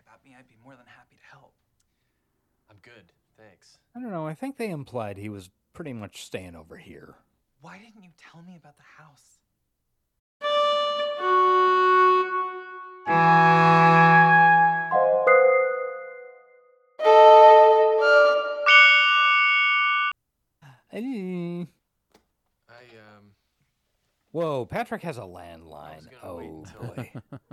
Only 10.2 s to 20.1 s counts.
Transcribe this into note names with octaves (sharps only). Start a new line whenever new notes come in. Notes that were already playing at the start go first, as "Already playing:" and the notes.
D5
F#4
E3 F#4 G#5
C5 D#5 F5 F#5 C6
B4 C5 D#6 F#6 C7
A4 D#5
D5 F6
D6 F#6 C#7 F7 G7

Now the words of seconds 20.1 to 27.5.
Eh. I um Whoa, Patrick has a landline. Oh boy,